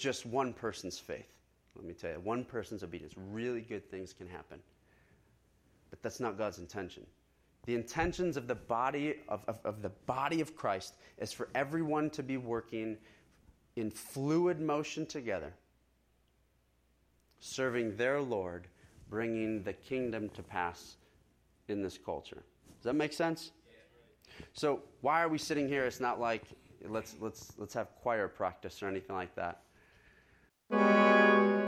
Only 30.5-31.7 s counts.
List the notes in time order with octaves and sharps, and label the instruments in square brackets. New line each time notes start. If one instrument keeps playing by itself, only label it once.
[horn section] G3 G#3 B3 F#4 C#5